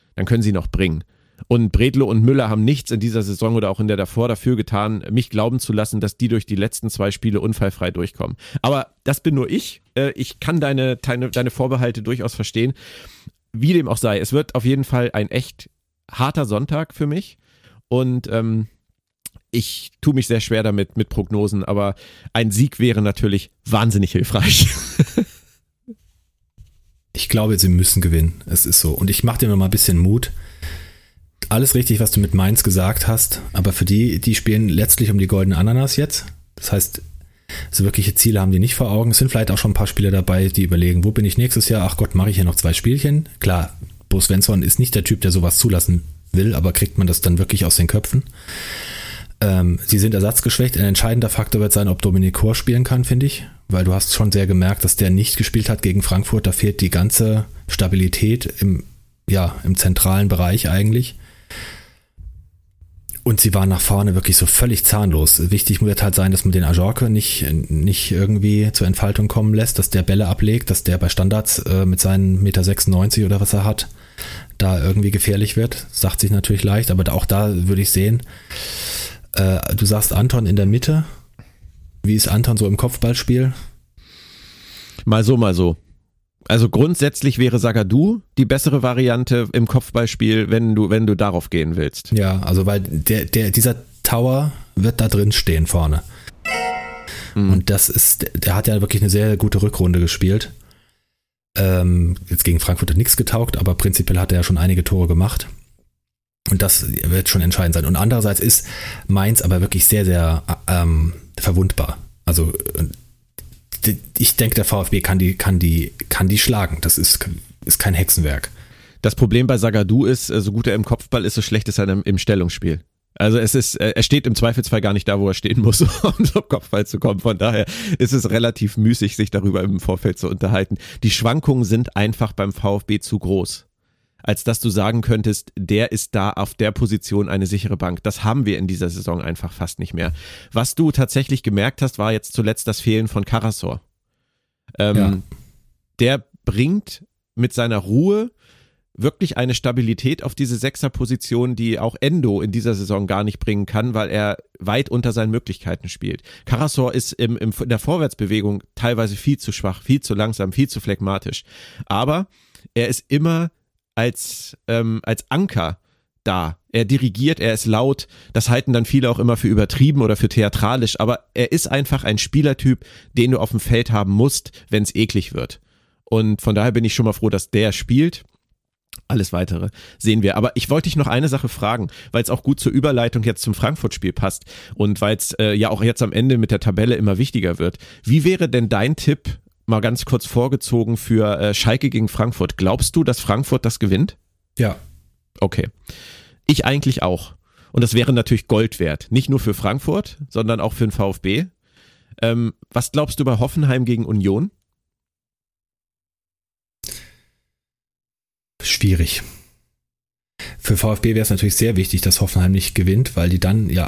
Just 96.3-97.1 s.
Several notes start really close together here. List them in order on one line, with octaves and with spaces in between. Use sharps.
E5 C5 F#5 A#4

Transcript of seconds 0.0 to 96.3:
dann können sie noch bringen. Und Bredlo und Müller haben nichts in dieser Saison oder auch in der davor dafür getan, mich glauben zu lassen, dass die durch die letzten zwei Spiele unfallfrei durchkommen. Aber das bin nur ich. Äh, ich kann deine, deine, deine Vorbehalte durchaus verstehen. Wie dem auch sei, es wird auf jeden Fall ein echt harter Sonntag für mich. Und ähm, ich tue mich sehr schwer damit mit Prognosen, aber ein Sieg wäre natürlich wahnsinnig hilfreich. ich glaube, sie müssen gewinnen. Es ist so. Und ich mache dir noch mal ein bisschen Mut. Alles richtig, was du mit Mainz gesagt hast, aber für die, die spielen letztlich um die goldene Ananas jetzt. Das heißt, so wirkliche Ziele haben die nicht vor Augen. Es sind vielleicht auch schon ein paar Spieler dabei, die überlegen, wo bin ich nächstes Jahr? Ach Gott, mache ich hier noch zwei Spielchen? Klar, Bo Svensson ist nicht der Typ, der sowas zulassen will, aber kriegt man das dann wirklich aus den Köpfen? Ähm, sie sind ersatzgeschwächt. Ein entscheidender Faktor wird sein, ob Dominik Kor spielen kann, finde ich. Weil du hast schon sehr gemerkt, dass der nicht gespielt hat gegen Frankfurt. Da fehlt die ganze Stabilität im, ja, im zentralen Bereich eigentlich. Und sie waren nach vorne wirklich so völlig zahnlos. Wichtig wird halt sein, dass man den Ajorke nicht, nicht irgendwie zur Entfaltung kommen lässt, dass der Bälle ablegt, dass der bei Standards äh, mit seinen Meter 96 oder was er hat, da irgendwie gefährlich wird. Sagt sich natürlich leicht, aber auch da würde ich sehen, äh, du sagst Anton in der Mitte. Wie ist Anton so im Kopfballspiel? Mal so, mal so. Also grundsätzlich wäre Sagadu die bessere Variante im Kopfballspiel, wenn du, wenn du darauf gehen willst. Ja, also weil der, der, dieser Tower wird da drin stehen vorne.